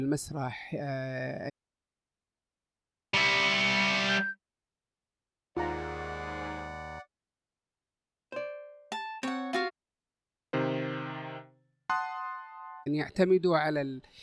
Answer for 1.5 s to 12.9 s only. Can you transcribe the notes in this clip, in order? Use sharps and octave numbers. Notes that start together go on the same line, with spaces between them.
G3 E5 C#7
G6
D#2 G#2 F4 D5 F#5 A#5
C5 D5
A5
C4 C#5 F#5
F4 F#4 F5
C3 D#3 C5
F#5 A5 C6 D#6 F#6